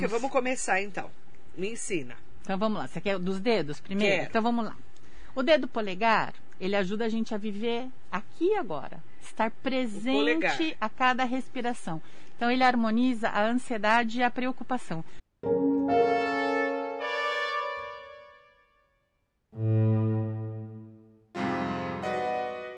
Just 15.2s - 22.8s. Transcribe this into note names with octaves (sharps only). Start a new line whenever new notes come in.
C#4 A#4
C#4 A4 A#4 F5
B4 C#5 D5
A2
F2 G#2 C3 G3 F4
F#4 B4 D5 D#5 F#5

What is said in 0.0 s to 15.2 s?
que vamos começar então? Me ensina. Então vamos lá. Você quer dos dedos primeiro? Quero. Então vamos lá. O dedo polegar, ele ajuda a gente a viver aqui e agora, estar presente a cada respiração. Então ele harmoniza a ansiedade e a preocupação.